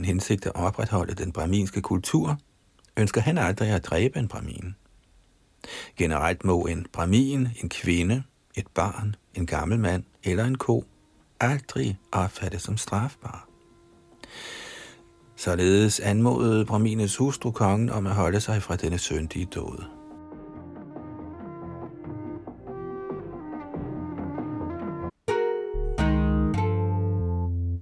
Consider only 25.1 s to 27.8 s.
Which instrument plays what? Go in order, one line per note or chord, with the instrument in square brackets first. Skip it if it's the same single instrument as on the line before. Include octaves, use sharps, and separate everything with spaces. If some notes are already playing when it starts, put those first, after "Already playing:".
[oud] F#4 G#4 A#4
[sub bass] D1
[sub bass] C#2 [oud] D#3 G#3 D#4
[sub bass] G2 [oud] F3 A4
[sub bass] F2